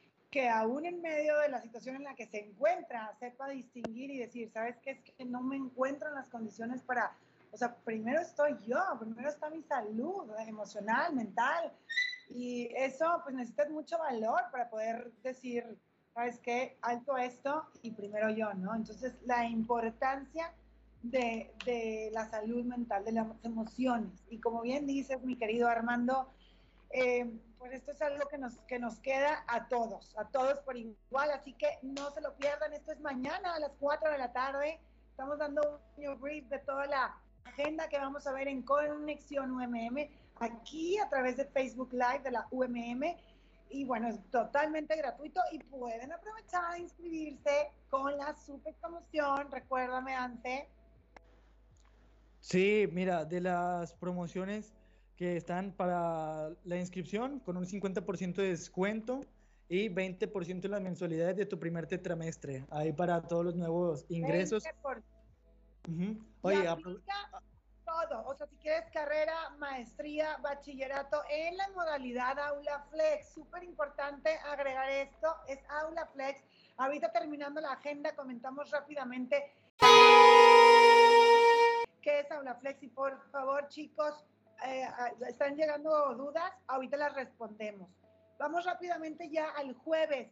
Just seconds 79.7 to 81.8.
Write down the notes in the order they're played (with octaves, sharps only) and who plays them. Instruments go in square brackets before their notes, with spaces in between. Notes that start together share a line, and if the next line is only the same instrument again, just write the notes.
[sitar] B3 G#4 B4 [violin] A#4